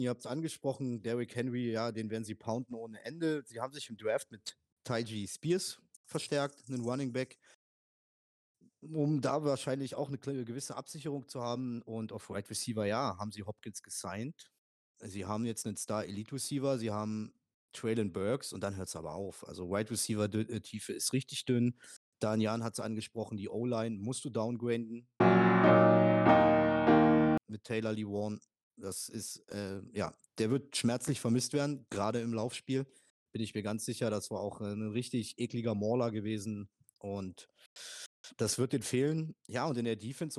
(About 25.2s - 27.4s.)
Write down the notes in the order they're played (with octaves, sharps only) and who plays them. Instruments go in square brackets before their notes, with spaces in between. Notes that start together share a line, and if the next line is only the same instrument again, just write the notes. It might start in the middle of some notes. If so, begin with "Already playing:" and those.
Already playing: [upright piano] A#1 A#2 F#3 C#4 F#4
A#2 F#3 D#4
D#2 D#3 A#3 D#4
D#2 D#3 A#3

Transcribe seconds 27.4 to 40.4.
mit Taylor Lee Warren. Das ist, äh, ja, der wird schmerzlich vermisst werden, gerade im Laufspiel. Bin ich mir ganz sicher, das war auch ein richtig ekliger Mauler gewesen und das wird den fehlen. Ja, und in der Defense,